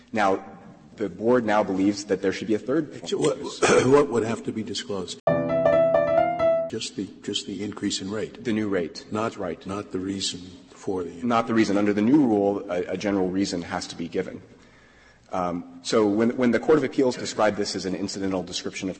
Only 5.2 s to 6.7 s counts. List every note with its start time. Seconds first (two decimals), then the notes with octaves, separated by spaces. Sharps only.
5.27 E2 C3 E3 D5
5.49 E5
5.65 D5
5.72 E5
5.94 D5
6.07 E5
6.17 F5
6.39 E5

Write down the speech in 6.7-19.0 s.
Just the just the increase in rate. The new rate. Not right. Not the reason for the. Not the reason. Under the new rule, a, a general reason has to be given. Um, so when, when the Court of Appeals described this as an incidental description of